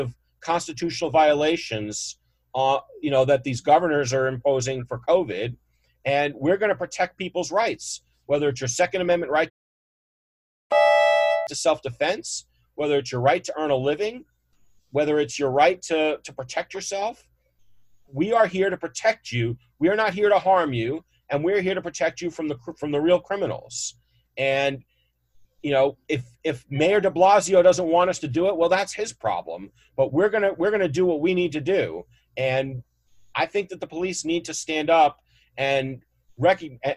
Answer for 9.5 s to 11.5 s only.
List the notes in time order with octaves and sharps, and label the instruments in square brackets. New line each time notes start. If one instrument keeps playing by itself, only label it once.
[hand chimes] D5 G#5 D#6 [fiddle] E5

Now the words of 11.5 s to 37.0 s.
to self-defense, whether it's your right to earn a living, whether it's your right to, to protect yourself. We are here to protect you. We are not here to harm you, and we're here to protect you from the from the real criminals. And you know, if if Mayor De Blasio doesn't want us to do it, well, that's his problem. But we're gonna we're gonna do what we need to do. And I think that the police need to stand up and recognize